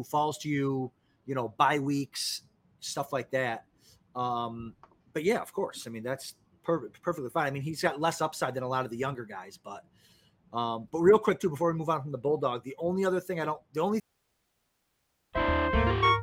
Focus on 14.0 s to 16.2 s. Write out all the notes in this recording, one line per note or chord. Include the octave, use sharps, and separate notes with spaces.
A#3 D4 E4 F4 C5 E5
D#2 E3
D2 G#2 A3 A#3
F4 G4
A#4 C#6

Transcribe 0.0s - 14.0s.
falls to you. You know, bye weeks, stuff like that. Um, but yeah, of course. I mean, that's per- perfectly fine. I mean, he's got less upside than a lot of the younger guys, but um, but real quick too, before we move on from the bulldog, the only other thing I don't, the only